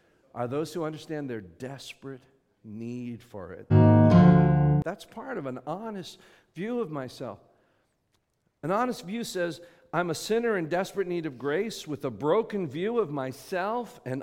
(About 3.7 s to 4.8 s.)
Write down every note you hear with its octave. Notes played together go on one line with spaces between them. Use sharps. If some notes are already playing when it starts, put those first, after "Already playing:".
Already playing: G#2 D#3 A#3 F#4
D2 D3 F3